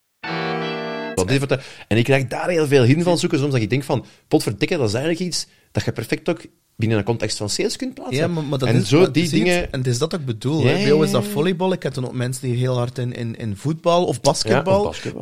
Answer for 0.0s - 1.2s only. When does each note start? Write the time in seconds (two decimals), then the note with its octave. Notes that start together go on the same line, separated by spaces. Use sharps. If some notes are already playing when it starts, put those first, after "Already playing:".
0.24 E3 A#3 F#4 G4 C#5 D5 F#5 A5
0.62 D4 E5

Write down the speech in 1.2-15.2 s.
Wat dit, en ik krijg daar heel veel invalshoeken, soms dat ik denk van, potverdikke, dat is eigenlijk iets dat je perfect ook binnen een context van sales kunt plaatsen. Ja, maar, maar dat en is, zo die dingen... En het is dat ik bedoel. Ja, Bij is dat volleybal. Ik heb dan ook mensen die heel hard in, in, in voetbal of basketbal, basketbal.